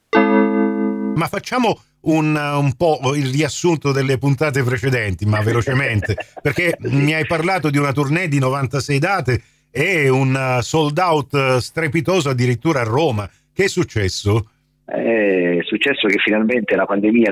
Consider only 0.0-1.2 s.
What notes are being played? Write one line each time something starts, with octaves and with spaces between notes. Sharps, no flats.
G#3 C4 E4 A4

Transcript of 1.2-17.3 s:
Ma facciamo un, un, po' il riassunto delle puntate precedenti, ma velocemente, perché mi hai parlato di una tournée di 96 date e un sold out strepitoso addirittura a Roma. Che è successo? È successo che finalmente la pandemia